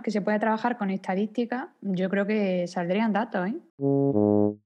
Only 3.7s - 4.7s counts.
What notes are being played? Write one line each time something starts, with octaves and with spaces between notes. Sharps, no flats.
C#3
G#2